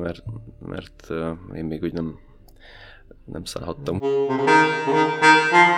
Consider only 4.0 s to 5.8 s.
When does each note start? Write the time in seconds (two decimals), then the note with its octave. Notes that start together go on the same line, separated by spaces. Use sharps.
4.02 C#3
4.29 C3
4.37 C#3
4.47 D#3
4.87 C#3
4.93 D#3
5.22 D#3
5.53 F3